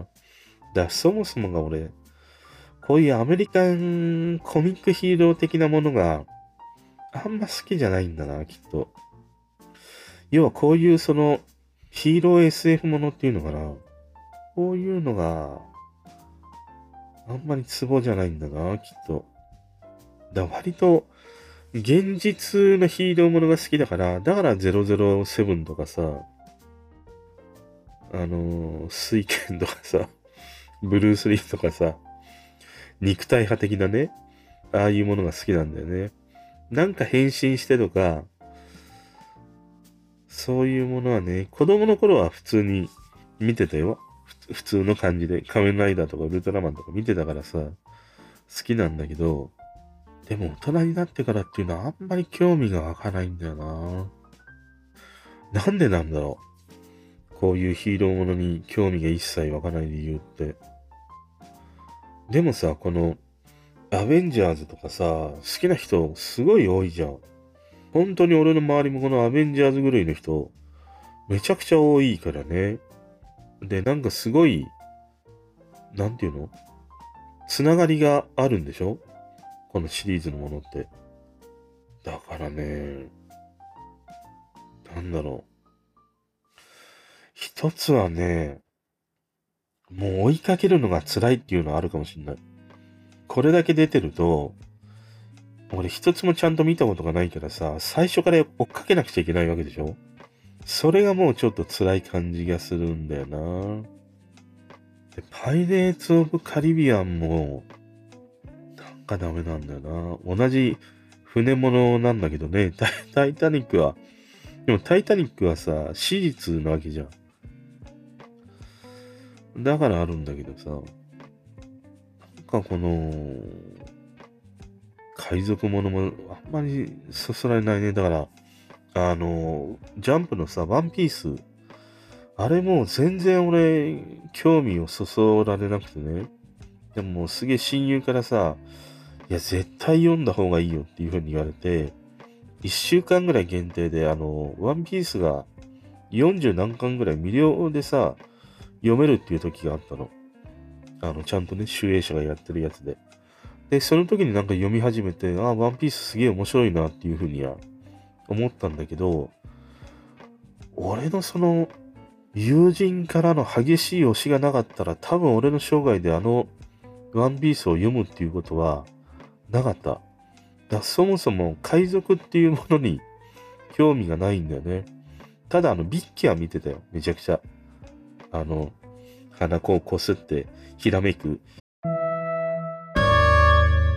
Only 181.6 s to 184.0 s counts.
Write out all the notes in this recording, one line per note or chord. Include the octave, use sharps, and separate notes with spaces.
E3 E5
D#2 G#2 C#5 D5